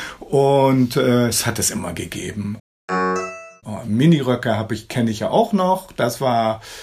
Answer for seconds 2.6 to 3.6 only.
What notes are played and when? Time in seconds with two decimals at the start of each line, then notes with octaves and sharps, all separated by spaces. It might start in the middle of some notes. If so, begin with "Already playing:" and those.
2.89 F#2
3.16 E5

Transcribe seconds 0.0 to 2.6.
Und äh, es hat es immer gegeben.